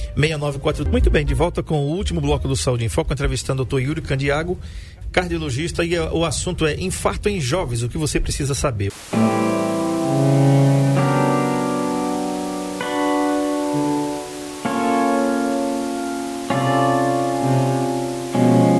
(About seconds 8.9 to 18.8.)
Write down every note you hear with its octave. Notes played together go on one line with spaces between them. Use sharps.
A2 E3 G3 C4 E4 G4
C#3
F#3 B3 D4 G4 A#4
D4 F#4 B4
D3
A#3 C#4 F4 A4 C#5
C3 C#4 F4 A4 D5
C3
B2 F3 G#3 C#4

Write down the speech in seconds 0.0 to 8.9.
6942. Muito bem, de volta com o último bloco do Saúde em Foco, entrevistando o Dr. Yuri Candiago, cardiologista, e o assunto é infarto em jovens, o que você precisa saber.